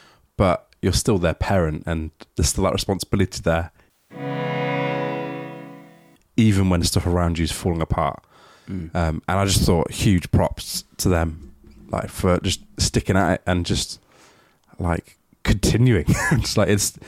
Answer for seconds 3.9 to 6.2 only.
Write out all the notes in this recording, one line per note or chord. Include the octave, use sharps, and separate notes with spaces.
C#3 E3 G#3 B3 C#4